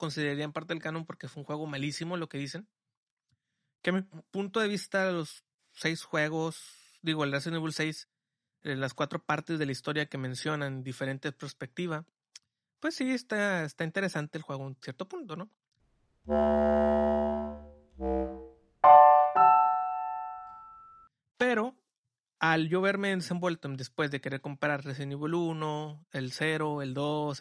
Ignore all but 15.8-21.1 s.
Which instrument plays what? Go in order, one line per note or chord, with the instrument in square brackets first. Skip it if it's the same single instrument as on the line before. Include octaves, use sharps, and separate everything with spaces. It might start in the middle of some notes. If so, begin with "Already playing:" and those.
[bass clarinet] D2
C2
[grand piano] D5 F#5 A5 C6
F#5 A5 E6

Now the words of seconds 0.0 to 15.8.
considerarían parte del canon porque fue un juego malísimo lo que dicen. Que a mi punto de vista, los seis juegos, digo, el Resident Evil 6, eh, las cuatro partes de la historia que mencionan, diferentes perspectivas, pues sí, está, está interesante el juego en cierto punto, ¿no?